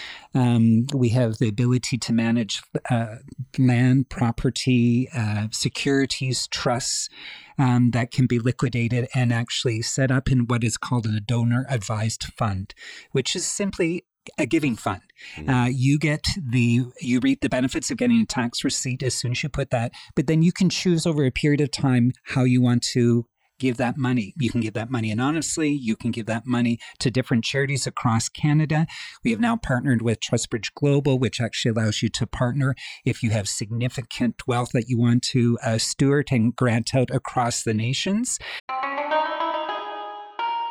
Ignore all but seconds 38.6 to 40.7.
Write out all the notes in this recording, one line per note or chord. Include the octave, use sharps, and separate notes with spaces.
C4
C#4
D4
D#4
E4
E4
D#4
G#4
A#4